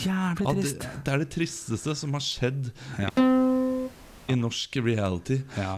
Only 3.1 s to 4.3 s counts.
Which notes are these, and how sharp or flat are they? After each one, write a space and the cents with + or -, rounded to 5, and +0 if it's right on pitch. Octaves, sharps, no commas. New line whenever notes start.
C4 -25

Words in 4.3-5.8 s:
i norsk reality Ja.